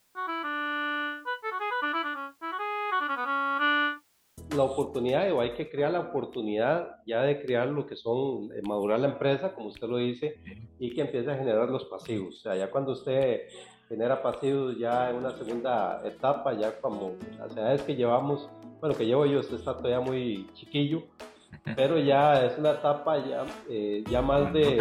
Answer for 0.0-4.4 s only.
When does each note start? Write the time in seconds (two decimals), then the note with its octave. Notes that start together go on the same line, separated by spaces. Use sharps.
0.16 F#4
0.28 E4
0.43 D4
1.26 B4
1.43 A4
1.52 F#4
1.60 G#4
1.71 B4
1.82 D4
1.94 E4
2.04 D4
2.16 C#4
2.42 E4
2.52 F#4
2.59 G#4
2.92 F#4
3.01 D4
3.09 C#4
3.17 B3
3.25 C#4
3.59 D4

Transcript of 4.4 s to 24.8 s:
la oportunidad, o hay que crear la oportunidad ya de crear lo que son, madurar la empresa, como usted lo dice, y que empiece a generar los pasivos. O sea, ya cuando usted genera pasivos ya en una segunda etapa, ya como las edades que llevamos, bueno, que llevo yo, usted está todavía muy chiquillo, pero ya es una etapa ya, eh, ya más de...